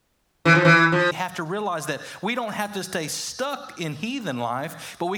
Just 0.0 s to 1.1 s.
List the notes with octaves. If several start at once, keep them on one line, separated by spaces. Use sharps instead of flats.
E3
F3
E3
F3